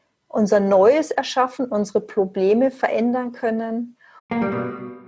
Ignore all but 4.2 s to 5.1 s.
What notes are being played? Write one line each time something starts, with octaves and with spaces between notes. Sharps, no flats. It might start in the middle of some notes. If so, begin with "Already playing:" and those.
A#3
G3
B2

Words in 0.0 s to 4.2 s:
unser Neues erschaffen, unsere Probleme verändern können